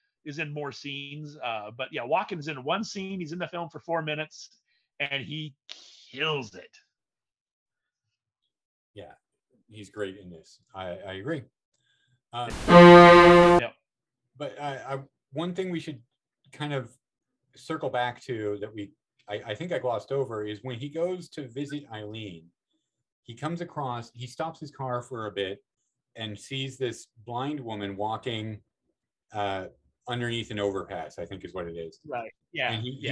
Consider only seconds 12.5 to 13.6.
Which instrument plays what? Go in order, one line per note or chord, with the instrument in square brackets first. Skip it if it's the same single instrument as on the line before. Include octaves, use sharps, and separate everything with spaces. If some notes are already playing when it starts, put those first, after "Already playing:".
[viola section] F3